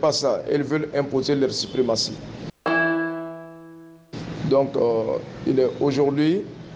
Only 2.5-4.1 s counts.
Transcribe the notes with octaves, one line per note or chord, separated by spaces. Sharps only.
E3 E4